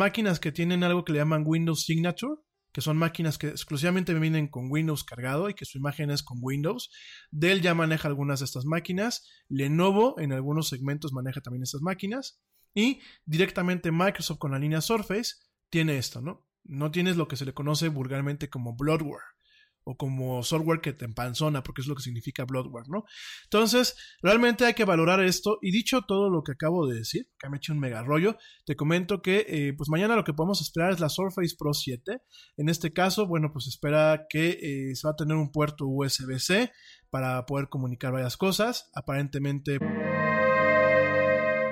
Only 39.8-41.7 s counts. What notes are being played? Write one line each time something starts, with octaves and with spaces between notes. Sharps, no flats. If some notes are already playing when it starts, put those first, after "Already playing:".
Already playing: G2 D#3 A3
C5 D#5
G2 D3 A3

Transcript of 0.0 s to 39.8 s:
máquinas que tienen algo que le llaman Windows Signature, que son máquinas que exclusivamente vienen con Windows cargado y que su imagen es con Windows. Dell ya maneja algunas de estas máquinas. Lenovo en algunos segmentos maneja también estas máquinas. Y directamente Microsoft con la línea Surface tiene esto, ¿no? No tienes lo que se le conoce vulgarmente como bloodware o como software que te empanzona, porque es lo que significa bloodware, ¿no? Entonces, realmente hay que valorar esto. Y dicho todo lo que acabo de decir, que me he hecho un mega rollo, te comento que eh, pues mañana lo que podemos esperar es la Surface Pro 7. En este caso, bueno, pues espera que eh, se va a tener un puerto USB-C para poder comunicar varias cosas, aparentemente